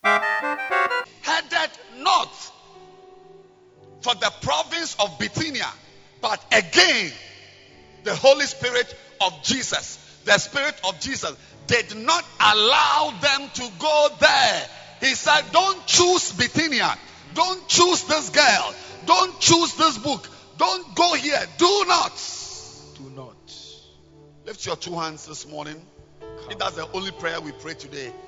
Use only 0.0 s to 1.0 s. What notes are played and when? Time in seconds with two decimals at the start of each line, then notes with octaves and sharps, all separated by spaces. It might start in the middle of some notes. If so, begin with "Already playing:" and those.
0.05 G#3 E5 F5 G5 D6
0.22 D#5 A5
0.42 D4 C5
0.58 G5
0.70 F#4 G4 C5 C#5 F5 F#5
0.90 B4 F6